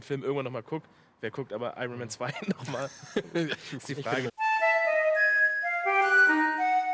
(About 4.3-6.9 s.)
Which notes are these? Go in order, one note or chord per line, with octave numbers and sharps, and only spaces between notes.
A5
E5
D#5
G#6
F5
G4
F#6
D#4
F#5